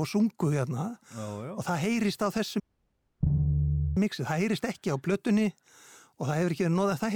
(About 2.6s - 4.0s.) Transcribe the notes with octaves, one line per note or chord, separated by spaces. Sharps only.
D#2 D3 D#3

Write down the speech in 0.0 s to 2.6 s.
og sungu hérna. Já, já. og það heyrist á þessu